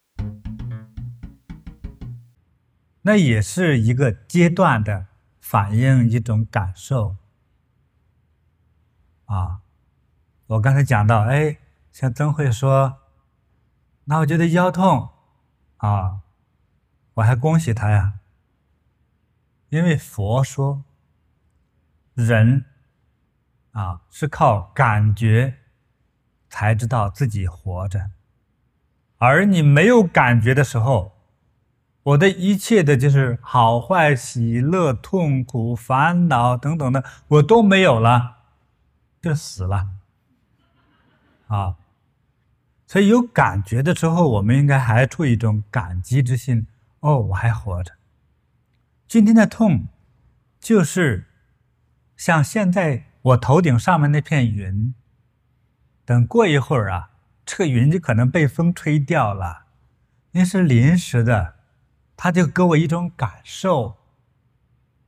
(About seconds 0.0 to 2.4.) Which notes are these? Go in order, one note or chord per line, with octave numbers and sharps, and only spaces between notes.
G#2
A2
B2
A2
B2
C#3
D#3
D#3
C#3
B2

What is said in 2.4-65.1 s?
那也是一个阶段的反应，一种感受。啊，我刚才讲到，哎，像曾慧说，那我觉得腰痛，啊，我还恭喜他呀，因为佛说，人，啊，是靠感觉。才知道自己活着，而你没有感觉的时候，我的一切的就是好坏、喜乐、痛苦、烦恼等等的，我都没有了，就死了。啊，所以有感觉的时候，我们应该还出一种感激之心。哦，我还活着。今天的痛，就是像现在我头顶上面那片云。等过一会儿啊，这个云就可能被风吹掉了，那是临时的，它就给我一种感受。